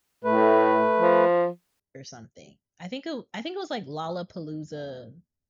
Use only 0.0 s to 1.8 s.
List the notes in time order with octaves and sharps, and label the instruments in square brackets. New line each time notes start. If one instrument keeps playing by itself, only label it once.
[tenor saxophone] A2 [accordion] A3 B4
[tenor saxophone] F3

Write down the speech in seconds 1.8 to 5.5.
or something. I think it I think it was like Lollapalooza.